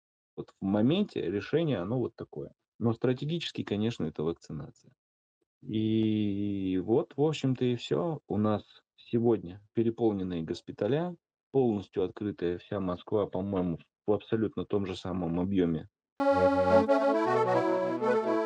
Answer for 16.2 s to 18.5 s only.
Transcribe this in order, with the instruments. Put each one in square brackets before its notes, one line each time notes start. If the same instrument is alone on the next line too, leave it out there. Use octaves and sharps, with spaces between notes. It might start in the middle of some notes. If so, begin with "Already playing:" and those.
Already playing: [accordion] C#4
F#2
F#2
A3
A3 C#4
C#4
A3
E4
B2 F#4
A4
F#3 F#4
E4
B2
B2
A3 A4
B4
A4
B2
E4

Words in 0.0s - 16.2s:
вот в моменте решение, оно вот такое. Но стратегически, конечно, это вакцинация. И вот, в общем-то, и все. У нас сегодня переполненные госпиталя, полностью открытая вся Москва, по-моему, в абсолютно том же самом объеме